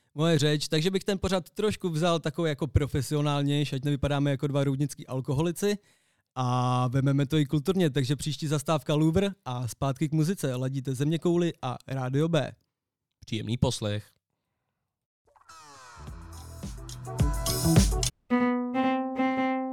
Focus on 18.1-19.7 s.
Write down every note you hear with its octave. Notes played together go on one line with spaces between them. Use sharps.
B3
C4
C4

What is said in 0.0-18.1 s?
Moje řeč, takže bych ten pořad trošku vzal takový jako profesionálnější, ať nevypadáme jako dva růdnický alkoholici a vememe to i kulturně, takže příští zastávka Louvre a zpátky k muzice. Ladíte Země kouly a Rádio B. Příjemný poslech.